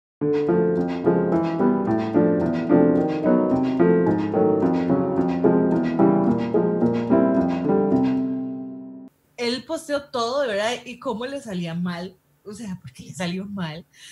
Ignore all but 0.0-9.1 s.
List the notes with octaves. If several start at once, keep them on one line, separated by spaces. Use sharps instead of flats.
D3
F3 A3
F2
C#3 F3 G#3
E3
G3 B3
A2
F3 A3 D4
E2
C3 F3 A3 D4
D#3
F#3 B3 D#4
C3
F3 A3
G#2
D#3 F#3 A3
F2
C#3 F#3
F2
C3 F3 G#3
E2
C#3 E3 G3
A#2
F3 G#3
A#2
G3 C4 E4
F2
D3 G3
C3